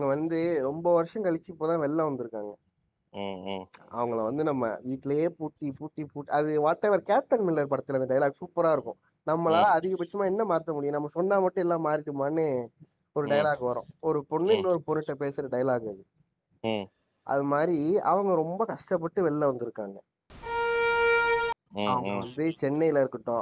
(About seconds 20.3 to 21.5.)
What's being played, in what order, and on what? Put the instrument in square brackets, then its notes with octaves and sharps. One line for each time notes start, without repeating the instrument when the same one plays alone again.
[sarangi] A#4